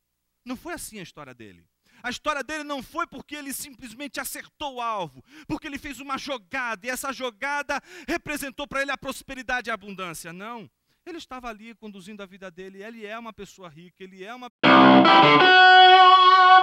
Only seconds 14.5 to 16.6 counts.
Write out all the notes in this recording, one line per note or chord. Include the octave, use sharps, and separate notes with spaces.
C2
E4 G4
D3
F#4